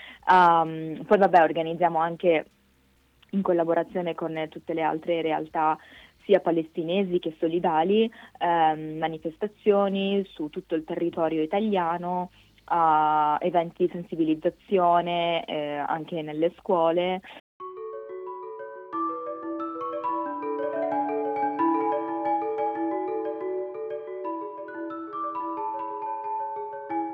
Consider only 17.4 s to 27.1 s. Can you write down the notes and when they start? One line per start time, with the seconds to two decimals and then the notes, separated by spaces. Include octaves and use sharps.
17.60 F#4 C#6
17.77 A4
17.93 C#5
18.09 F#4
18.27 F#4 B5
18.43 A4
18.59 C#5
18.76 F#4
18.93 E4 D6
19.09 B4
19.26 D5
19.43 E4
19.59 E4 E6
19.75 B4
19.81 C#6
19.93 D5
20.04 E4 B5
20.26 D4
20.42 A4
20.59 C#5 D5
20.73 D4 E5
20.82 F#5
20.92 D4 G#5
21.09 A4
21.25 C#5
21.36 G#5
21.42 D4
21.59 E4 B5
21.74 A4
21.81 G#5
21.92 D5
22.08 E4
22.25 E4 G#5
22.42 A4
22.58 D5 G#5
22.75 E4
22.91 F#4
23.08 A4
23.25 D5
23.41 F#4
23.58 F#4
23.75 A4
23.90 D5
24.07 F#4
24.24 E4 B5
24.41 G#4
24.58 D5
24.68 F#6
24.74 E4
24.90 E4 E6
25.07 G#4
25.13 D6
25.24 D5
25.35 B5
25.40 E4
25.57 G#4 A5
25.74 C#5
25.79 B5
25.90 G#4
26.02 C#5 A5
26.23 G#4 A5
26.40 C#5
26.56 G#4
26.73 C#5
26.90 E4 G#5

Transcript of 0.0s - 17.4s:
Um, poi vabbè organizziamo anche in collaborazione con tutte le altre realtà sia palestinesi che solidali, ehm, manifestazioni su tutto il territorio italiano, a eventi di sensibilizzazione eh, anche nelle scuole